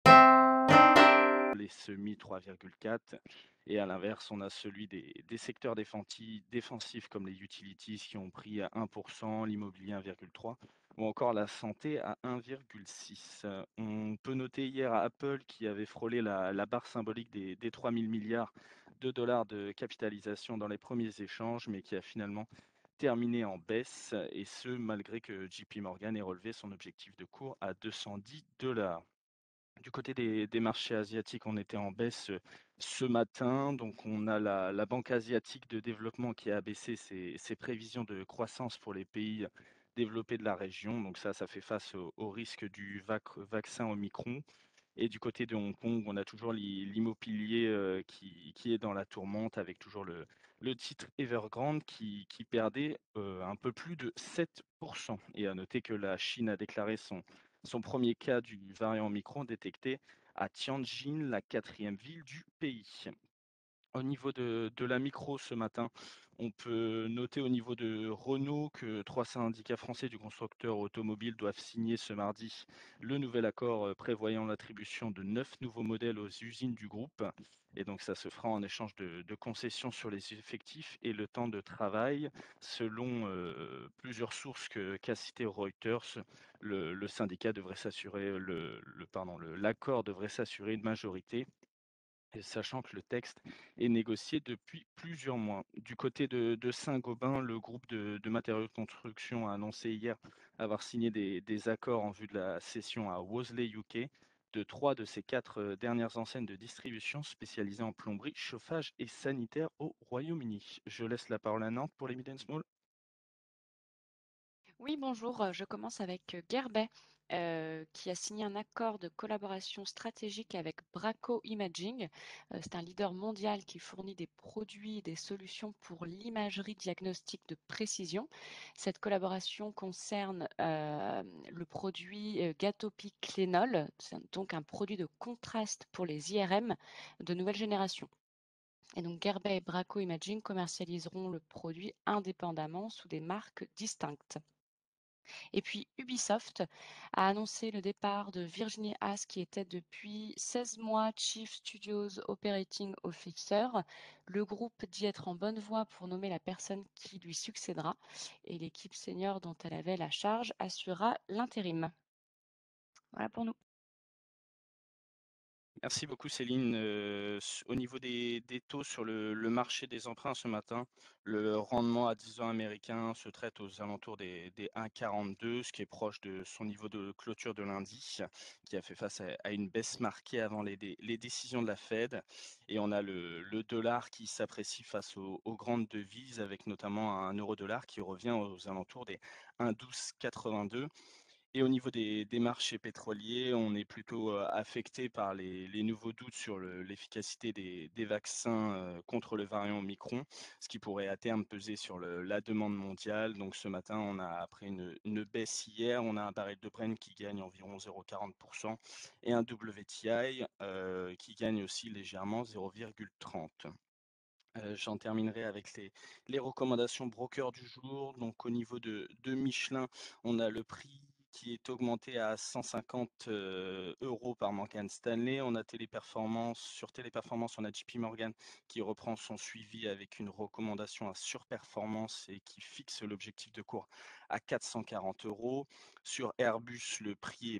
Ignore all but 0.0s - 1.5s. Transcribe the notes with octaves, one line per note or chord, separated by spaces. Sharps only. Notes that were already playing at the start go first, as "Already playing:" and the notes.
C4 E5
C4 D4 D#4
C4 D4 G4 A#4 E5